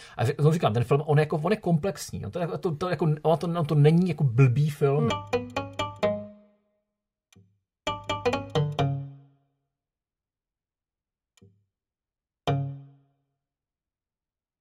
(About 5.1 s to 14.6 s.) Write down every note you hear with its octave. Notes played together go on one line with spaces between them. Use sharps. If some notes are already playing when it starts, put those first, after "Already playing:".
D4
B3
C#4
D4
G#3
D4
D4
B3
C#4
D3
C#3
C#3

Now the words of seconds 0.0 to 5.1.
A znovu říkám, ten film, on, jako, on je komplexní. On to, to, to, jako, on to, on to není jako blbý film, mm.